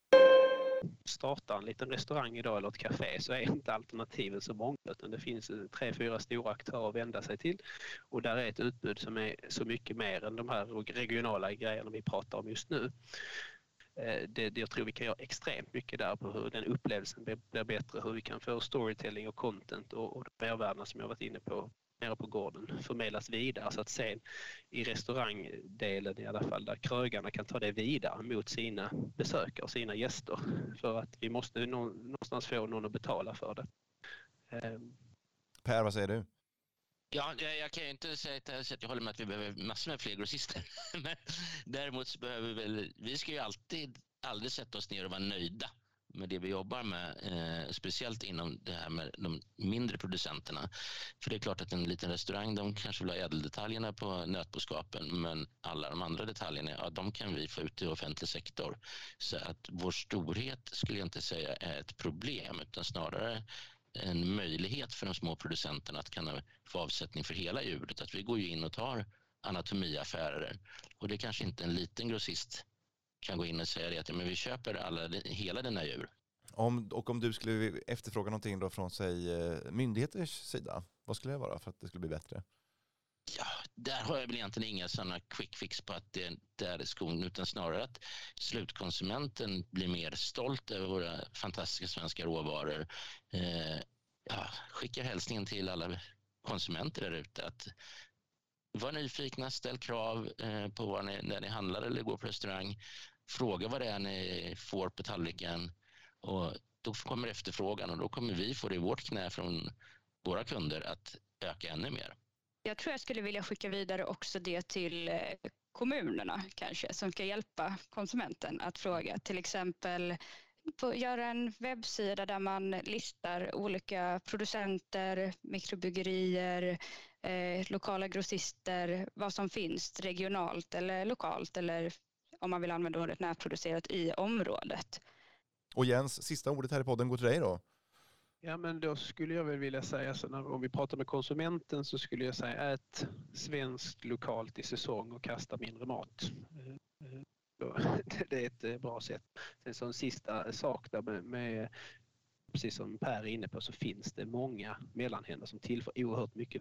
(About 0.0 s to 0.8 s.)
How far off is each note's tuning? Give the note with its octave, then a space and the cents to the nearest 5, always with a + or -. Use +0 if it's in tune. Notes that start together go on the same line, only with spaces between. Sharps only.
C5 +10